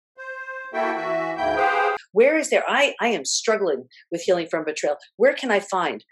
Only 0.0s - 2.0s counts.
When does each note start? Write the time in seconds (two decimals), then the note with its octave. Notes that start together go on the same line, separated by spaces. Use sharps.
0.17 C5
0.73 A#3 E4 F#4 A4 E5 G5
0.95 E3 F#4 E5
1.37 D2 G#2 A#3 E4 G5 G6
1.56 G4 G#4 B4 C5 F5 G5